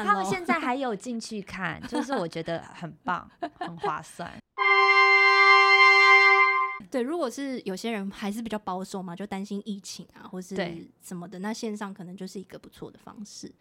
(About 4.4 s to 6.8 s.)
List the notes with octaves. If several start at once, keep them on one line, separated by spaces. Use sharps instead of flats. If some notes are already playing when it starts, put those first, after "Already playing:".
G4 C6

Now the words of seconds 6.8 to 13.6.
对，如果是有些人还是比较保守嘛，就担心疫情啊，或是什么的，那线上可能就是一个不错的方式。